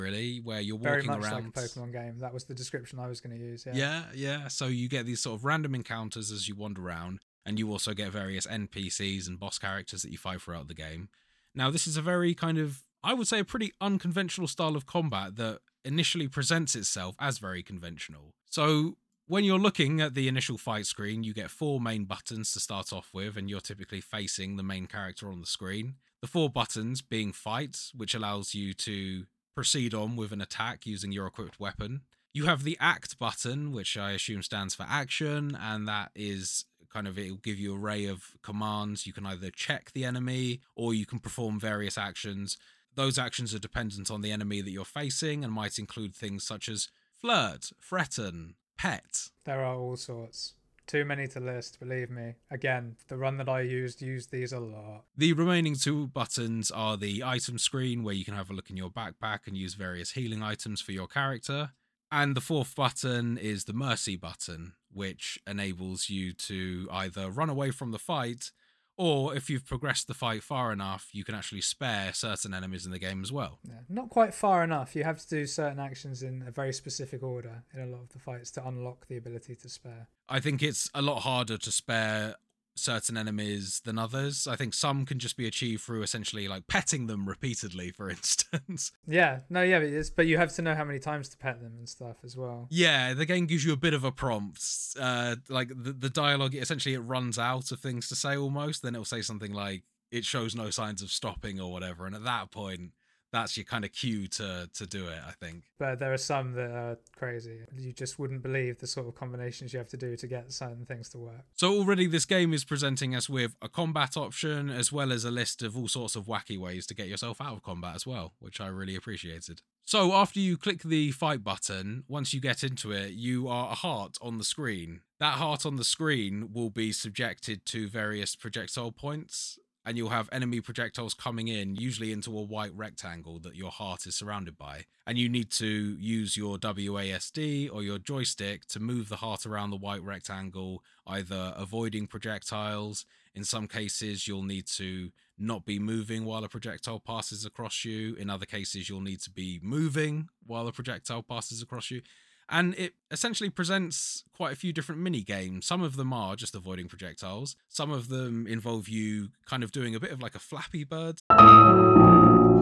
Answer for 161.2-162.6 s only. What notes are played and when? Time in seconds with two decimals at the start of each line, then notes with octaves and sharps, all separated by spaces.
161.30 E6
161.38 A2 D#6
161.67 F#3
161.95 A#1
162.23 F#3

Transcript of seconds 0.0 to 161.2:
really, where you're Very walking much around. like a Pokemon game. That was the description I was going to use. Yeah. Yeah, yeah. So you get these sort of random encounters as you wander around, and you also get various NPCs and boss characters that you fight throughout the game. Now, this is a very kind of, I would say, a pretty unconventional style of combat that initially presents itself as very conventional. So when you're looking at the initial fight screen, you get four main buttons to start off with, and you're typically facing the main character on the screen. The four buttons being fight, which allows you to proceed on with an attack using your equipped weapon. You have the act button, which I assume stands for action, and that is kind of it'll give you an array of commands. You can either check the enemy or you can perform various actions. Those actions are dependent on the enemy that you're facing and might include things such as flirt, threaten, pet. There are all sorts. Too many to list, believe me. Again, the run that I used used these a lot. The remaining two buttons are the item screen, where you can have a look in your backpack and use various healing items for your character. And the fourth button is the mercy button, which enables you to either run away from the fight, or if you've progressed the fight far enough, you can actually spare certain enemies in the game as well. Yeah. Not quite far enough. You have to do certain actions in a very specific order in a lot of the fights to unlock the ability to spare. I think it's a lot harder to spare certain enemies than others. I think some can just be achieved through essentially like petting them repeatedly, for instance. Yeah, no, yeah, but, it's, but you have to know how many times to pet them and stuff as well. Yeah, the game gives you a bit of a prompt. Uh, like the, the dialogue, essentially, it runs out of things to say almost. Then it'll say something like, it shows no signs of stopping or whatever. And at that point, that's your kind of cue to to do it, I think. But there are some that are crazy. You just wouldn't believe the sort of combinations you have to do to get certain things to work. So already this game is presenting us with a combat option as well as a list of all sorts of wacky ways to get yourself out of combat as well, which I really appreciated. So after you click the fight button, once you get into it, you are a heart on the screen. That heart on the screen will be subjected to various projectile points and you'll have enemy projectiles coming in, usually into a white rectangle that your heart is surrounded by. And you need to use your WASD or your joystick to move the heart around the white rectangle, either avoiding projectiles. In some cases, you'll need to not be moving while a projectile passes across you. In other cases, you'll need to be moving while a projectile passes across you. And it essentially presents quite a few different mini games. Some of them are just avoiding projectiles. Some of them involve you kind of doing a bit of like a Flappy Bird